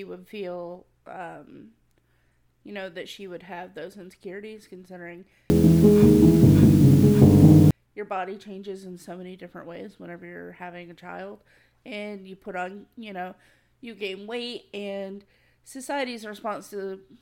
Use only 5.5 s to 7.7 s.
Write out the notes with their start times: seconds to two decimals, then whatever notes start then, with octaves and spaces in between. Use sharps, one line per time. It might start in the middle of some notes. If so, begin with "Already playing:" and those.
Already playing: E2 G#3
5.64 E3
5.83 G#3
6.02 D#2
6.22 E3
6.43 G1
6.63 G1
6.82 C#3
7.02 G#3
7.22 G1
7.42 D#3